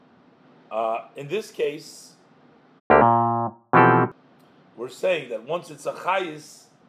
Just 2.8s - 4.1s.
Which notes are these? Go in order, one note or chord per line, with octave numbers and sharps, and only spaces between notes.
D2 D3 A#3 G4
A#2
B2 E3 F3 C4 G4 A4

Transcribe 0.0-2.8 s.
uh, in this case,